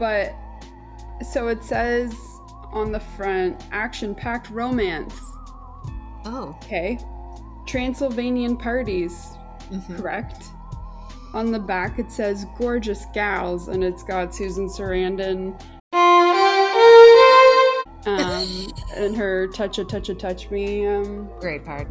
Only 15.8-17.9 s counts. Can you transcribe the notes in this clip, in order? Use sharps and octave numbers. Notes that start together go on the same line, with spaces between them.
F4
G4
A#4
C5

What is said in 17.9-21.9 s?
um, and her touch a touch a touch me um, Great part.